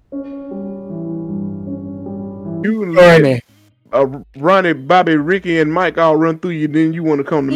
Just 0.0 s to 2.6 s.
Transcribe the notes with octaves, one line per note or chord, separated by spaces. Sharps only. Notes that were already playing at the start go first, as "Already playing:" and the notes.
C#4
G3
E3
G2
C#4
G3
E3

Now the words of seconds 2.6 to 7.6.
you let Running. uh, Ronnie, Bobby, Ricky, and Mike all run through you, then you want to come to